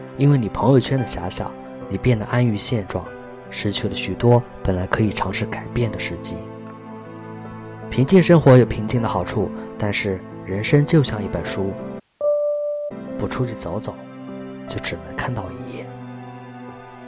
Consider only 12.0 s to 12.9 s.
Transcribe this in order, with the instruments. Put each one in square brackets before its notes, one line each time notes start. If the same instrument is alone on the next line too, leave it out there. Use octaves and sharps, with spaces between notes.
[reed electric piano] D5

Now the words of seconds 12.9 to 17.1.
不出去走走，就只能看到一页。